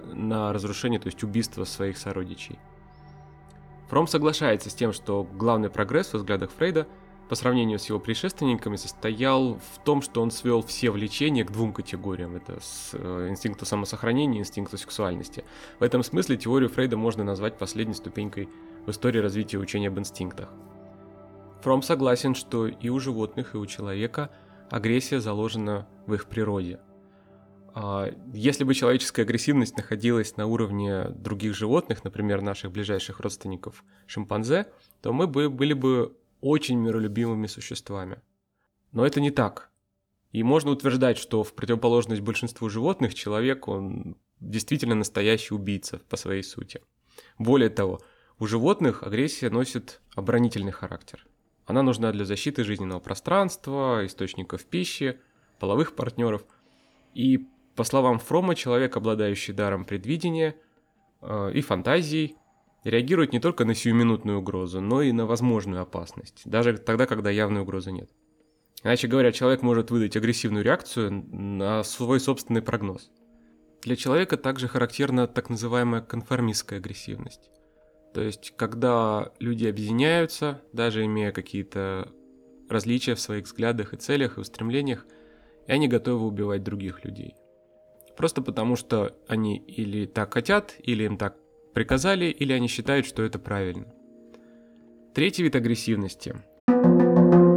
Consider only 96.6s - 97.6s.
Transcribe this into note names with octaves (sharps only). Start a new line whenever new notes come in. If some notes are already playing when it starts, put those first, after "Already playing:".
B3
F3
B3
F3
F3 F4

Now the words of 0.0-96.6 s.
на разрушение, то есть убийство своих сородичей. Фром соглашается с тем, что главный прогресс в взглядах Фрейда по сравнению с его предшественниками состоял в том, что он свел все влечения к двум категориям. Это с э, инстинкту самосохранения и инстинкту сексуальности. В этом смысле теорию Фрейда можно назвать последней ступенькой в истории развития учения об инстинктах. Фром согласен, что и у животных, и у человека агрессия заложена в их природе. А, если бы человеческая агрессивность находилась на уровне других животных, например, наших ближайших родственников шимпанзе, то мы бы были бы очень миролюбимыми существами. Но это не так. И можно утверждать, что в противоположность большинству животных человек, он действительно настоящий убийца по своей сути. Более того, у животных агрессия носит оборонительный характер. Она нужна для защиты жизненного пространства, источников пищи, половых партнеров. И по словам Фрома, человек, обладающий даром предвидения э, и фантазией, реагирует не только на сиюминутную угрозу, но и на возможную опасность, даже тогда, когда явной угрозы нет. Иначе говоря, человек может выдать агрессивную реакцию на свой собственный прогноз. Для человека также характерна так называемая конформистская агрессивность. То есть, когда люди объединяются, даже имея какие-то различия в своих взглядах и целях и устремлениях, и они готовы убивать других людей. Просто потому, что они или так хотят, или им так приказали, или они считают, что это правильно. Третий вид агрессивности